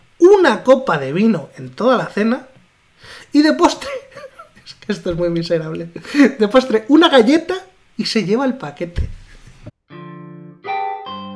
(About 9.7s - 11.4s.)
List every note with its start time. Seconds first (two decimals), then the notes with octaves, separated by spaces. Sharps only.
9.90 D3 F3
10.64 G4 G#4 B4 F5 G5 A5
11.06 G2 C5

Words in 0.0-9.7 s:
una copa de vino en toda la cena. Y de postre, es que esto es muy miserable. De postre, una galleta y se lleva el paquete.